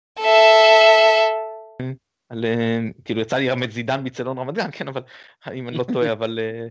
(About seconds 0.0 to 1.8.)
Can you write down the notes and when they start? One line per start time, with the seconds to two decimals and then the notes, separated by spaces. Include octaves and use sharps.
0.20 A4 E5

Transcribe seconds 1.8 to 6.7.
על כאילו יצא לי את זידן בצלון רמת גן, כן, אבל אם אני לא טועה, אבל,